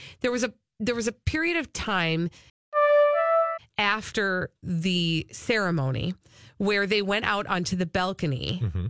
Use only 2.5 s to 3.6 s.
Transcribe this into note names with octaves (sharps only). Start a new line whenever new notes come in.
D5
E5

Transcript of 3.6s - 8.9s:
after the ceremony where they went out onto the balcony